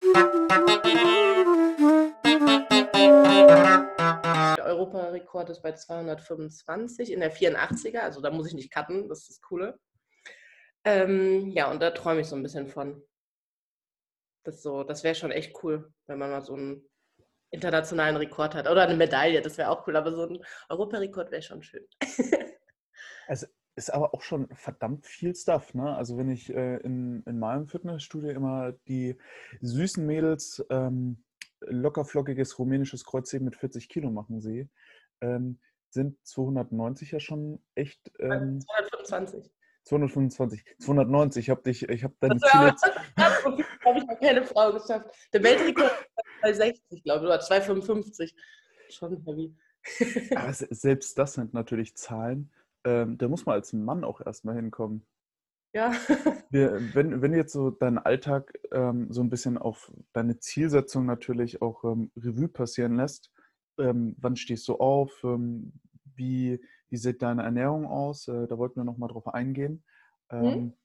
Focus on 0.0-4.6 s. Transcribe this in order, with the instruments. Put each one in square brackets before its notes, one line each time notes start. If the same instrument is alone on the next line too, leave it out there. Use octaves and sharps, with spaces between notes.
[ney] F#4
[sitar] F#3 [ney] F4
[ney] F4
E4
[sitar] F#3
[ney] E4
F4
[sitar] G#3
[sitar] A3 [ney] F4
[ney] E4
[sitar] A#3
[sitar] A3 [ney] F4
[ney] G#4
G4
F#4
F4
E4
D4
D#4
[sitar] A#3 [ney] D4
[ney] D#4
D4
[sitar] A3 [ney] C#4
[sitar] G#3 [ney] C4
[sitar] G3 [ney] C#4
[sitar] F#3
G3
E3
F3
F#3
E3
E3
D#3